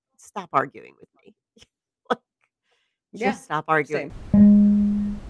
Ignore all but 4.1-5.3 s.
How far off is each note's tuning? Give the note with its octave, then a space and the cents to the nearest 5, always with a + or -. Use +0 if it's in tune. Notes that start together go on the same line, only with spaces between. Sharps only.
G#3 -15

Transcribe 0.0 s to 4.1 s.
stop arguing with me. like, Yeah, just stop arguing same.